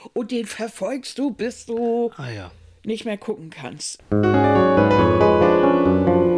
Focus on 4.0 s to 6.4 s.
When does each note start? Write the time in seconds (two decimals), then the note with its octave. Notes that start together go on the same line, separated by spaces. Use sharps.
4.12 G#2
4.23 F#4
4.34 C#4 G#4
4.44 D5
4.55 F#3 C#5
4.77 G#2 B4
4.91 B4
4.98 F2 C#5
5.21 G#3 B4
5.41 F3 D4
5.63 C#4
5.86 F#2
6.07 F3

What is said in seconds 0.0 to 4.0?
und den verfolgst du, bis du Ah ja, nicht mehr gucken kannst.